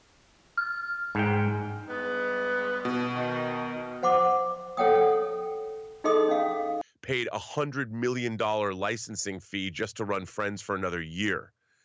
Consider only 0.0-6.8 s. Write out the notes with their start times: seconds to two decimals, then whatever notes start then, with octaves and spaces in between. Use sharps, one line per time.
0.57 F6
1.15 G#2 G5
1.88 G2 G#3 B3
2.85 B2
3.14 D#3
4.03 C5 F#5 C6 D6
4.77 A4 C#5 F#5 G5 D#6
4.95 A4
6.04 D#4 G#4 A4 D#5 C6 D#6
6.28 C#4 F5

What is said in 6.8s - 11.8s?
paid a hundred million dollar licensing fee just to run Friends for another year,